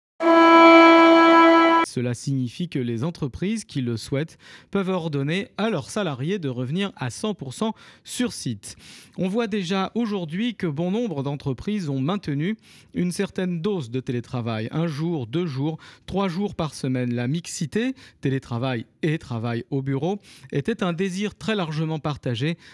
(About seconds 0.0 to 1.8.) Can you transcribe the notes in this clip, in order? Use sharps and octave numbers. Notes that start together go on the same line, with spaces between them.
E4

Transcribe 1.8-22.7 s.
Cela signifie que les entreprises qui le souhaitent peuvent ordonner à leurs salariés de revenir à 100% sur site. On voit déjà aujourd'hui que bon nombre d'entreprises ont maintenu une certaine dose de télétravail, un jour, deux jours, trois jours par semaine. La mixité, télétravail, et travail au bureau était un désir très largement partagé